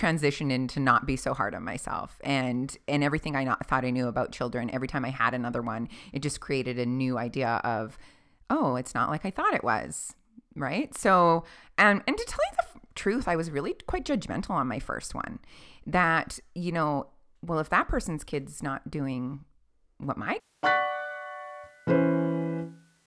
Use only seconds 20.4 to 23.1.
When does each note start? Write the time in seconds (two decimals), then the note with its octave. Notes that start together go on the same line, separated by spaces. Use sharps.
20.63 D5 F#5 C#6 F#6 A6 B6
21.87 E3 C#4 B4 C5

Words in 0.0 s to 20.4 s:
transitioned into not be so hard on myself and and everything I not, thought I knew about children. Every time I had another one, it just created a new idea of, oh, it's not like I thought it was, right? So and and to tell you the truth, I was really quite judgmental on my first one. That you know, well, if that person's kid's not doing what my